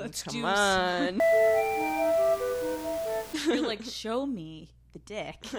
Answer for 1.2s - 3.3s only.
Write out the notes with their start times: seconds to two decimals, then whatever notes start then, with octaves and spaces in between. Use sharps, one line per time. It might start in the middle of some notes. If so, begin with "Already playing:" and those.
Already playing: E5
1.31 A4
1.53 G5
1.75 D#4
1.96 E5
2.17 G4
2.39 B4
2.60 D#4
2.82 E5
3.04 A4